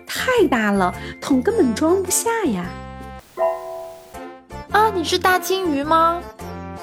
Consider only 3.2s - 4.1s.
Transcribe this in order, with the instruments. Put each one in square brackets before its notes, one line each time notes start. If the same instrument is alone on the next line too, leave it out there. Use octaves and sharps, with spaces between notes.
[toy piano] F#4 B4 E5 F#5 G#5 B5